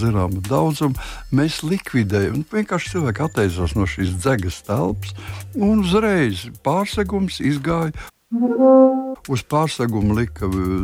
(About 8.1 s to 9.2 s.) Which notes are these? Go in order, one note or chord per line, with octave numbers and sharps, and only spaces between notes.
A#3
B3
A#4
C4